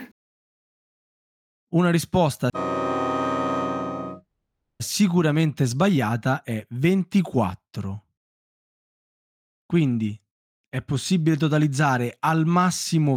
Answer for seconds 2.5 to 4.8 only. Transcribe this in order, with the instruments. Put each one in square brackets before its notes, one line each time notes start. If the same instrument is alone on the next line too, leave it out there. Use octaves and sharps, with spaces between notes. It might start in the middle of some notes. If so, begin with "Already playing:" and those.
[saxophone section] F#2 C3 E3 F#3 C4 D#5